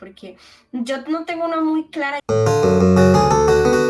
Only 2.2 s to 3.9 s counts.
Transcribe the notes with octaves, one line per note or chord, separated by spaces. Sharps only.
A2
D3 F4
F#2
F#2
C#3 F#4
D2 G#4
D2 A4
D3 F#4
B3
F#4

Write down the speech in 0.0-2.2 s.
porque yo no tengo una muy clara